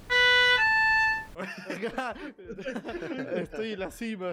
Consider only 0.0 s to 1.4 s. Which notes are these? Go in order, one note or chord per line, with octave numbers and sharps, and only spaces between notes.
B4
A5